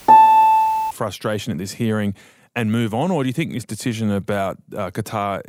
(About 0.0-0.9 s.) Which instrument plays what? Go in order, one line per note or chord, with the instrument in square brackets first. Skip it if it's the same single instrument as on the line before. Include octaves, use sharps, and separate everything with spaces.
[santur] A5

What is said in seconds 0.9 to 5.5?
frustration at this hearing and move on, or do you think this decision about uh, Qatar